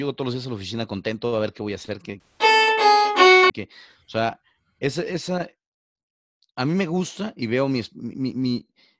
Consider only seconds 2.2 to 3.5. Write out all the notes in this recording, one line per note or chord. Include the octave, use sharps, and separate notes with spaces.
A4
G#4
F#4